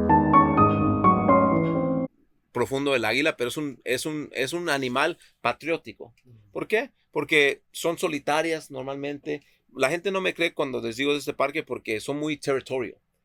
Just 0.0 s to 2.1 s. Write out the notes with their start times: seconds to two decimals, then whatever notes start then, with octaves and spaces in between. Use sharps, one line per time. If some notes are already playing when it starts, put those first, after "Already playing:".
Already playing: E2 G#3
0.09 D#3 A5
0.33 C#4 C#6
0.57 G#2 D#6
0.81 G#1
1.04 F#3 C#6
1.28 C#4 C6
1.51 E3
1.75 C4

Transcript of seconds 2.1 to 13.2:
profundo del águila, pero es un, es un, es un animal patriótico. ¿Por qué? Porque son solitarias normalmente. La gente no me cree cuando les digo de este parque porque son muy territorial.